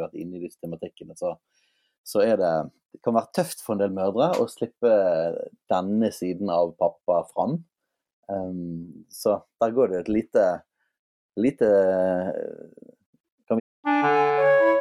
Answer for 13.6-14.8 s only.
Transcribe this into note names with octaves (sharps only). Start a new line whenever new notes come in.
D4 G#5
D3
C#5
E4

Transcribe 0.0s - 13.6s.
har vært inne i disse tematikkene, så, så er det Det kan være tøft for en del mødre å slippe denne siden av pappa fram. Um, så der går det et lite, lite Kan